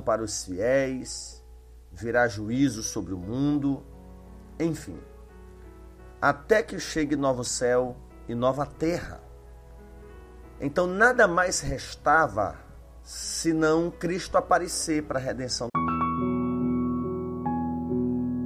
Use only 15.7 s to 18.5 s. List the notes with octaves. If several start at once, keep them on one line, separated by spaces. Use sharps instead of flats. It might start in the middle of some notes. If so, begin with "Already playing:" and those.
E2 C#6
E6
C#6
B2 F#3
E2
B2 F#3
E2 G#5
B2 F#3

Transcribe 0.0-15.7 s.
para os fiéis, virá juízo sobre o mundo, enfim, até que chegue novo céu e nova terra. Então nada mais restava senão Cristo aparecer para a redenção